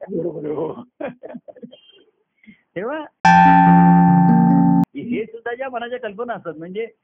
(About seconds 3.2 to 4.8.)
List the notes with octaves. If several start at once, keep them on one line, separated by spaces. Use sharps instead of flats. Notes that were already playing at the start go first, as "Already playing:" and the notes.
F3 G5 A5
C#4
F3
F3
D3
A#3
C#4